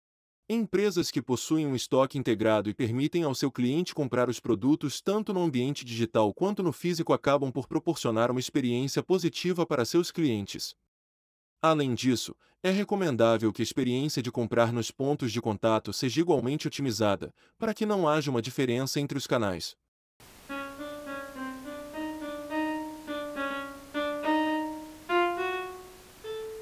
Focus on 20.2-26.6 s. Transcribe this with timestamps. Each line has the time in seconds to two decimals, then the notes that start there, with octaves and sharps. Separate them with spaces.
20.49 C#4
20.79 D4
21.07 C#4
21.35 C4
21.65 D4
21.94 D#4
22.21 D4
22.50 D#4
23.07 D4
23.36 C#4
23.94 D4
24.23 D#4
25.09 F4
25.37 F#4
26.24 A4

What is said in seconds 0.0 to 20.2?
Empresas que possuem um estoque integrado e permitem ao seu cliente comprar os produtos tanto no ambiente digital quanto no físico acabam por proporcionar uma experiência positiva para seus clientes. Além disso, é recomendável que a experiência de comprar nos pontos de contato seja igualmente otimizada, para que não haja uma diferença entre os canais.